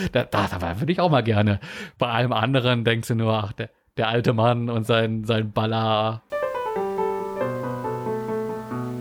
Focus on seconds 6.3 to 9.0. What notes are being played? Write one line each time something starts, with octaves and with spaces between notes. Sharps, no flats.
D5
C5
B4
A4
G3 G4
G3 A4
G3
D5
B2 C5
B2 B4
B2 A4
A3
A3
A3
B2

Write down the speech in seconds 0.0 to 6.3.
Da, da, da würde ich auch mal gerne. Bei allem anderen denkst du nur, ach, der, der alte Mann und sein, sein Baller